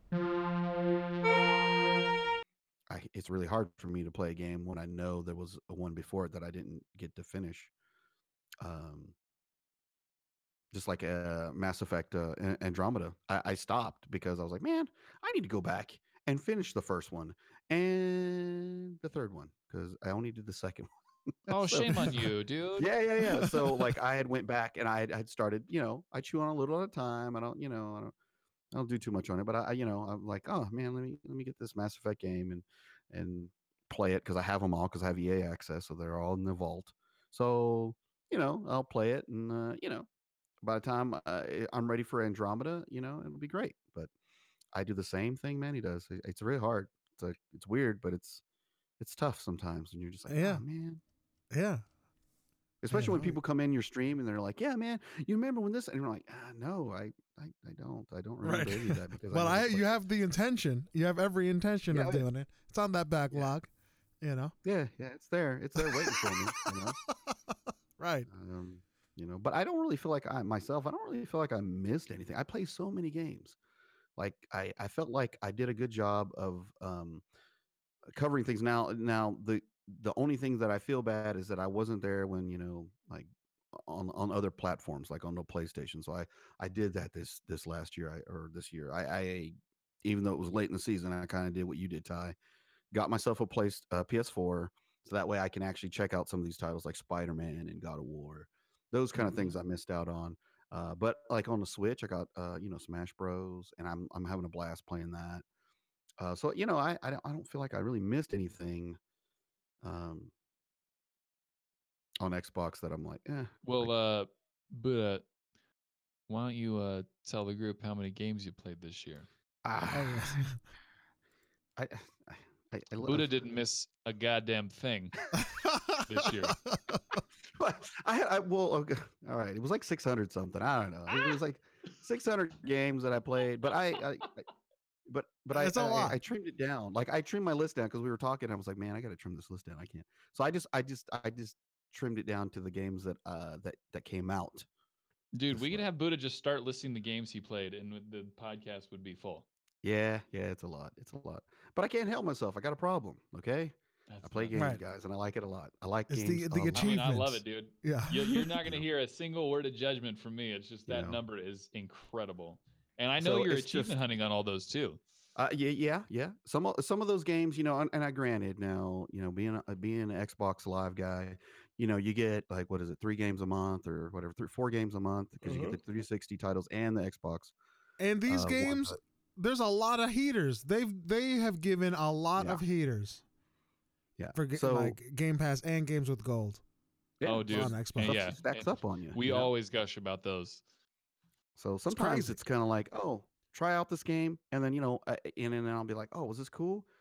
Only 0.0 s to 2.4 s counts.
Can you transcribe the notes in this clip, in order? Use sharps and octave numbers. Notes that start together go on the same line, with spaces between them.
F3
A#4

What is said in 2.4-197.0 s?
I, it's really hard for me to play a game when I know there was a one before it that I didn't get to finish. Um, just like uh, Mass Effect uh, Andromeda, I, I stopped because I was like, man, I need to go back and finish the first one and the third one because I only did the second one. Oh, so, shame on you, dude. Yeah, yeah, yeah. So like I had went back and I had, had started, you know, I chew on a little at a time. I don't, you know, I don't I don't do too much on it, but I, you know, I'm like, oh man, let me let me get this Mass Effect game and and play it because I have them all because I have EA access, so they're all in the vault. So you know, I'll play it, and uh, you know, by the time uh, I'm ready for Andromeda, you know, it'll be great. I do the same thing Manny does. It's really hard. It's like it's weird, but it's it's tough sometimes, and you're just like, yeah, oh, man, yeah. Especially when people come in your stream and they're like, "Yeah, man, you remember when this?" And you're like, ah, "No, I, I, I don't. I don't remember right. that because." well, I, I you have the intention. You have every intention yeah, of doing it. It's on that backlog, yeah. you know. Yeah, yeah, it's there. It's there waiting for me. You know? Right. Um, you know, but I don't really feel like I myself. I don't really feel like I missed anything. I play so many games. Like I, I felt like I did a good job of um covering things. Now, now the the only thing that I feel bad is that I wasn't there when you know like on on other platforms like on the PlayStation. So I I did that this this last year I, or this year. I, I even though it was late in the season, I kind of did what you did, Ty. Got myself a place uh, PS4 so that way I can actually check out some of these titles like Spider Man and God of War, those kind of mm-hmm. things I missed out on. Uh, but like on the Switch, I got uh, you know Smash Bros, and I'm I'm having a blast playing that. Uh, so you know, I I don't, I don't feel like I really missed anything um, on Xbox that I'm like, eh. Well, uh, but why don't you uh tell the group how many games you played this year? Ah, I, I, I, I Buddha didn't miss a goddamn thing this year. I, I well, okay, all right. It was like 600 something. I don't know. It was like 600 games that I played, but I, I, I but but I, I, I, trimmed it down. Like I trimmed my list down because we were talking. I was like, man, I got to trim this list down. I can't. So I just I just I just trimmed it down to the games that uh that that came out. Dude, we could have Buddha just start listing the games he played, and the podcast would be full. Yeah, yeah, it's a lot. It's a lot. But I can't help myself. I got a problem. Okay. That's I play games, right. guys, and I like it a lot. I like it's games. The, the achievements. I, mean, I love it, dude. Yeah. You're not going to hear a single word of judgment from me. It's just that you know. number is incredible. And I know so you're achievement just, hunting on all those too. Uh, yeah, yeah, yeah. Some some of those games, you know, and, and I granted now, you know, being a, being an Xbox Live guy, you know, you get like what is it, three games a month or whatever, three four games a month because you get the uh-huh. 360 titles and the Xbox. And these uh, games, one, there's a lot of heaters. They've they have given a lot yeah. of heaters. Yeah. For so, like Game Pass and games with gold. Yeah, oh, dude. On Xbox. yeah. Stacks up on you. We you know? always gush about those. So sometimes it's, it's kind of like, oh, try out this game, and then you know, uh, and then I'll be like, oh, was this cool?